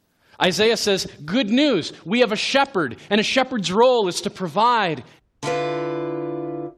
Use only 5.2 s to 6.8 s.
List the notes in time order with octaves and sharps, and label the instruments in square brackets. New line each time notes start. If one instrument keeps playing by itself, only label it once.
[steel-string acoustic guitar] D3 E4 F4 B4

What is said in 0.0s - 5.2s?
Isaiah says, Good news. We have a shepherd, and a shepherd's role is to provide